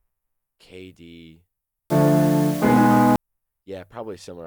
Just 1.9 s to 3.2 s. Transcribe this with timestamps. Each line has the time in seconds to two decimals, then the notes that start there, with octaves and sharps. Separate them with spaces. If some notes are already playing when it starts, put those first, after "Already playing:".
Already playing: D3 F3 A3
2.62 B2 G#3 B3 D#4 G#4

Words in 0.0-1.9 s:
KD.